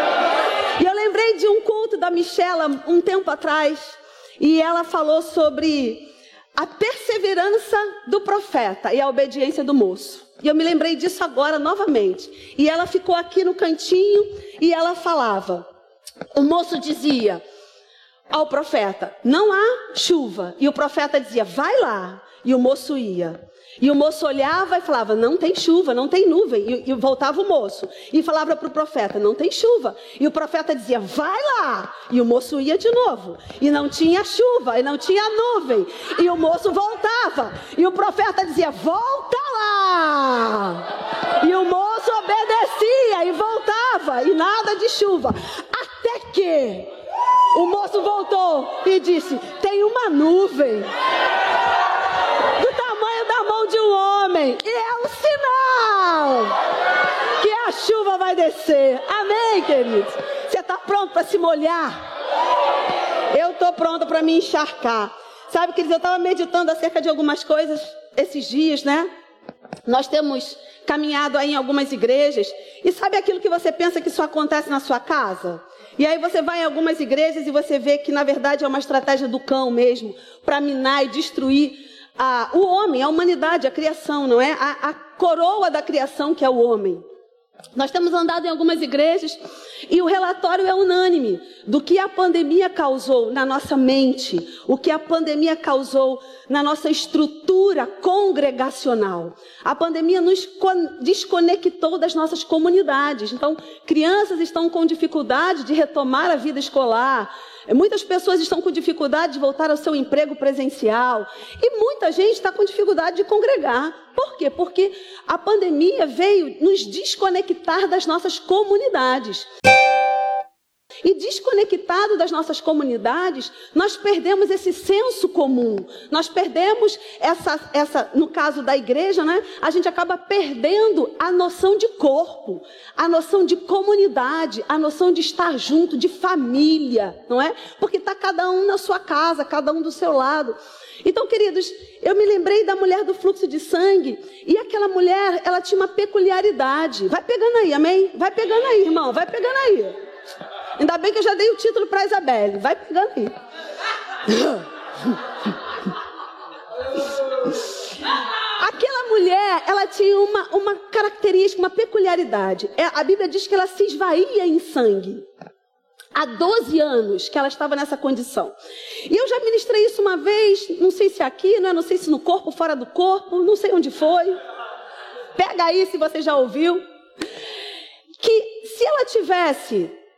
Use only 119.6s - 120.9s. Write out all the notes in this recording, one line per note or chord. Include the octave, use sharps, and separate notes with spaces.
C5 D5 G5